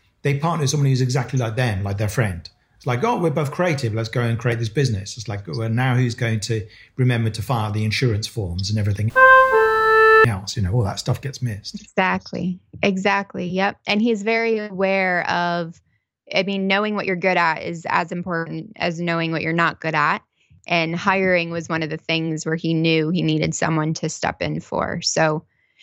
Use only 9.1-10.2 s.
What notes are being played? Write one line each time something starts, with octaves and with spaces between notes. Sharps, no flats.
C5
A4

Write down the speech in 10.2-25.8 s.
else? You know, all that stuff gets missed. Exactly. Exactly. Yep. And he's very aware of, I mean, knowing what you're good at is as important as knowing what you're not good at. And hiring was one of the things where he knew he needed someone to step in for. So,